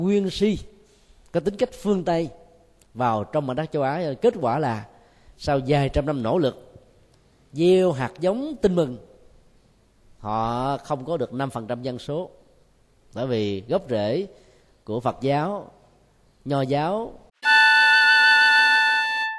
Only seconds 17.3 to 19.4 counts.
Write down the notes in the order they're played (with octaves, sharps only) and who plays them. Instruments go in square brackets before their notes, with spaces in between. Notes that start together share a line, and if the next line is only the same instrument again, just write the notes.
[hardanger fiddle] A5 [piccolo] F#6